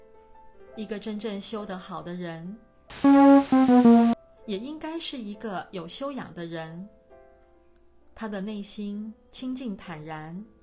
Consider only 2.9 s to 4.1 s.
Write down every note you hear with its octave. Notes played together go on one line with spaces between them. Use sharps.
C#4
C4
B3
A#3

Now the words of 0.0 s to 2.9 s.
一个真正修得好的人，